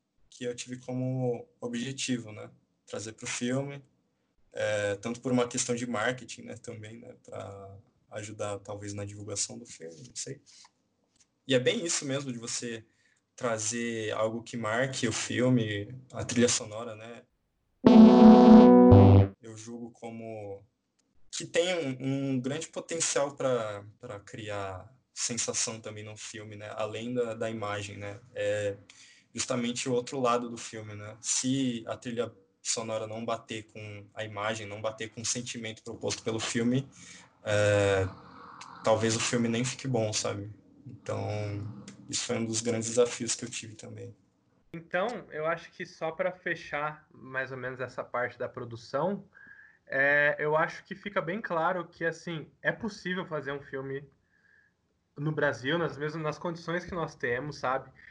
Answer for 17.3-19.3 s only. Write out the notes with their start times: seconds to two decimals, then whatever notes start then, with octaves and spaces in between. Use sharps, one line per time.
17.87 F#3 A3 B3
18.91 G2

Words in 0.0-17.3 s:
que eu tive como objetivo, né? Trazer para o filme, é, tanto por uma questão de marketing, né, também, né, para ajudar talvez na divulgação do filme, não sei. E é bem isso mesmo de você trazer algo que marque o filme, a trilha sonora, né?